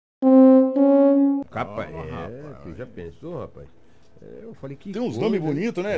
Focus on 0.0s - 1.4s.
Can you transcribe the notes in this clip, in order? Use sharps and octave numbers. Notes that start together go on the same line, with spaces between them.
C4
C#4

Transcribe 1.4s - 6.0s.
Capa, Ah, é. rapaz. Você já pensou, rapaz? É, eu falei que. Tem uns coisa. nomes bonitos, né?